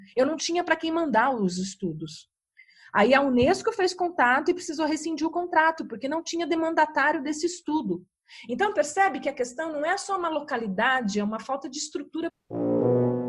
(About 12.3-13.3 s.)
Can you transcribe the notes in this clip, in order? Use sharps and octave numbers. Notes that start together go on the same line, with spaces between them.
A#1
B2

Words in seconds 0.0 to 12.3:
Eu não tinha para quem mandar os estudos. Aí a Unesco fez contato e precisou rescindir o contrato, porque não tinha demandatário desse estudo. Então, percebe que a questão não é só uma localidade, é uma falta de estrutura